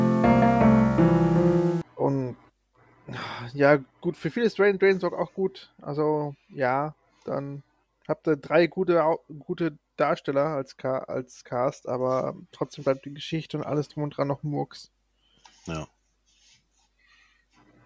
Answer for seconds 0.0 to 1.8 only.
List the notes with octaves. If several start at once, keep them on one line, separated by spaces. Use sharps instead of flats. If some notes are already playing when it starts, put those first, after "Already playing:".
Already playing: C3 F3 A3
C2 A#3
A#3
C2 A3
E3 F3
F3